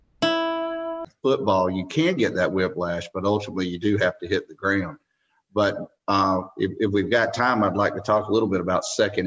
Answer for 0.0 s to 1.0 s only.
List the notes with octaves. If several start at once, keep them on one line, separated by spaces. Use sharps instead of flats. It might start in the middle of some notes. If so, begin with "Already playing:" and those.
E4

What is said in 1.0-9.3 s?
with football, you can get that whiplash, but ultimately, you do have to hit the ground. But uh, if, if, we've got time, I'd like to talk a little bit about second